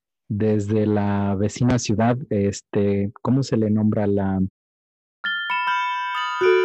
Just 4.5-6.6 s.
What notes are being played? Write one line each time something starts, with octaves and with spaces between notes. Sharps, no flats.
F6 A6 G7
B5 C#7 E7
B5 F6 G6 F#7
D#6 A6 F#7
F#4 A4 F#6 D7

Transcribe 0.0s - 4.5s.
desde la vecina ciudad, este, ¿cómo se le nombra?